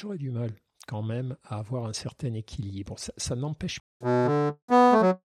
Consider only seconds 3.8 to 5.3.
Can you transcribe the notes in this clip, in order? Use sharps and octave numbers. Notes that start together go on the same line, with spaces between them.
B2
D3
B3
A3
F#3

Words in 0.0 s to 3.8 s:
j'aurais du mal quand même à avoir un certain équilibre. Ça, ça n'empêche